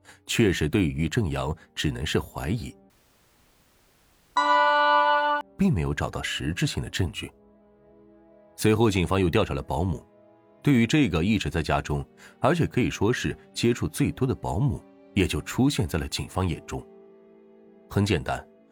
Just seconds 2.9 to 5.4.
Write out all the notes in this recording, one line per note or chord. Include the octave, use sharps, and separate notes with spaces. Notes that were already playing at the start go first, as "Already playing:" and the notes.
D4 B5